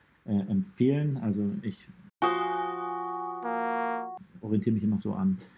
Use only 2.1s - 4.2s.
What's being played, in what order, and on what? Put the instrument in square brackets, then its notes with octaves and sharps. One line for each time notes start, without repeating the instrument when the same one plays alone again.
[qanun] F3 C5 C6 [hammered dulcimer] F#4 [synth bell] G#5 D#6
[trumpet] A#3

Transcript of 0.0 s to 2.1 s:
äh, empfehlen. Also ich